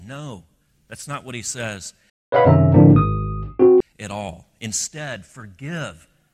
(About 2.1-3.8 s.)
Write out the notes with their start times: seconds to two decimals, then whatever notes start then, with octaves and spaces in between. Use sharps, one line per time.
2.32 B4 C#5 D#5 F5 F#5 B5
2.45 F#2 C3 D#3 C#4 E5 A#5
2.74 A2 D3 F3 A#3 C4 D4
2.93 G#1 D#6
3.59 C4 F#4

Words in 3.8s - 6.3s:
at all. Instead, forgive